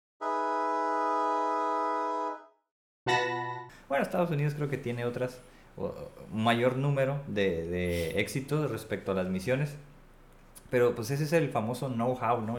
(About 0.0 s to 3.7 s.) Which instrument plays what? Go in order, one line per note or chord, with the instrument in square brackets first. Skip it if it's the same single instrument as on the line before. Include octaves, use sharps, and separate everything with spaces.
[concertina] D#4 G#4 B4 E5
[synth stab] B2 F4 F#5 A5 B5 A#6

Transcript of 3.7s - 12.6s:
Bueno, Estados Unidos creo que tiene otras, un mayor número de, de éxitos respecto a las misiones. Pero pues ese es el famoso know-how, ¿no?